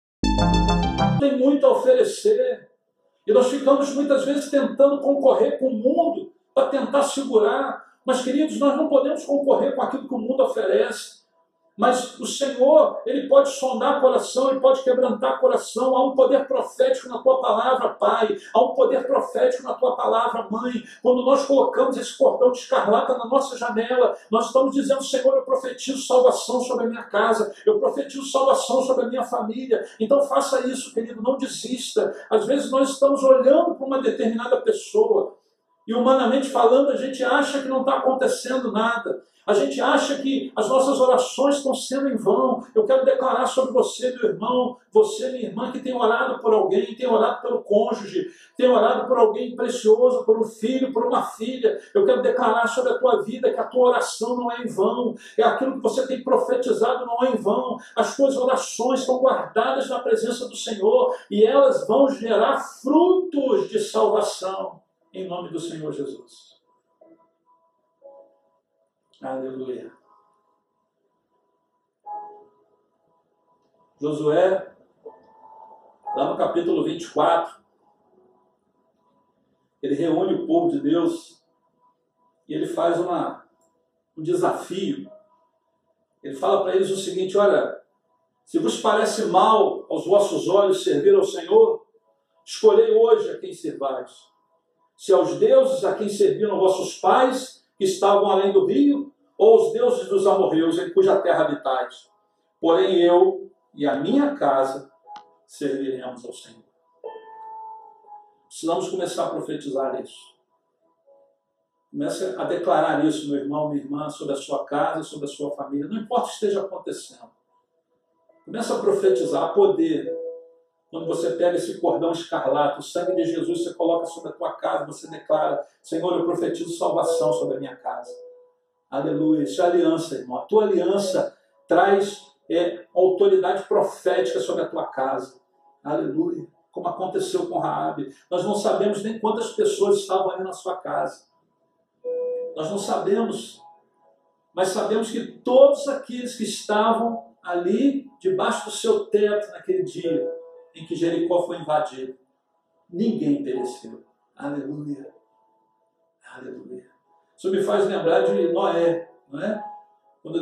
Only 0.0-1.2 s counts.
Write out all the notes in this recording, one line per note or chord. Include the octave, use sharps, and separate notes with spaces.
G#1 A5
G#2 F3 A5
G#1 A5
G#2 F3 A5
C2 G5
C3 E3 G3 G5